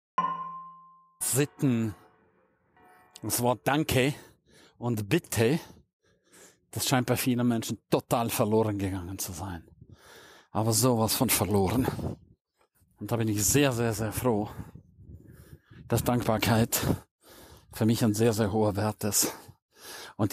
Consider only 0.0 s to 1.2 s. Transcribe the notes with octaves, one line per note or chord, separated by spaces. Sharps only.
C6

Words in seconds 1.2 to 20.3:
Sitten. Das Wort Danke und Bitte, das scheint bei vielen Menschen total verloren gegangen zu sein. Aber sowas von verloren. Und da bin ich sehr, sehr, sehr froh, dass Dankbarkeit für mich ein sehr, sehr hoher Wert ist. Und